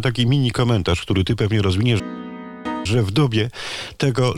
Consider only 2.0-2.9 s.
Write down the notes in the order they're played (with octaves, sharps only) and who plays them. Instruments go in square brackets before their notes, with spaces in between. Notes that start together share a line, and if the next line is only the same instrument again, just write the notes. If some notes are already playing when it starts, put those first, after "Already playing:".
Already playing: [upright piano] F#3 A3 C4 [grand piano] B3 D#4
[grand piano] B3 D#4